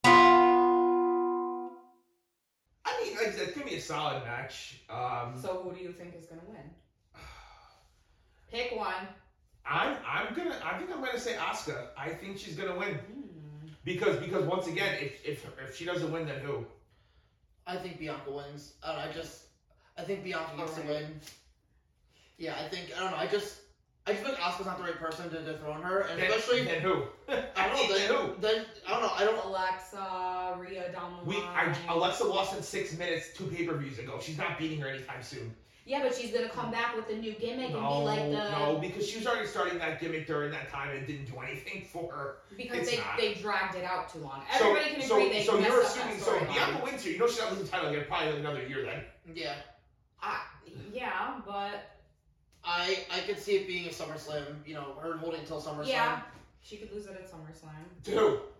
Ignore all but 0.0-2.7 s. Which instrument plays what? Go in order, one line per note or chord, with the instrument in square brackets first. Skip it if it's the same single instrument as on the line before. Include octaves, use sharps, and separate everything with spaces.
[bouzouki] B3 F4